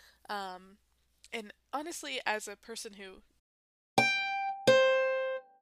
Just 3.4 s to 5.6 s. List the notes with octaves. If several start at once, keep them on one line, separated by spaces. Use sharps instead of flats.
G5
C5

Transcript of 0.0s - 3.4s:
Um and honestly as a person who